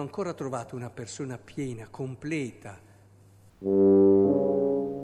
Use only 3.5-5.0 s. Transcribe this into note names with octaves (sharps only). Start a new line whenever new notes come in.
G2
C#3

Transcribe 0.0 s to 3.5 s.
ancora trovato una persona piena, completa,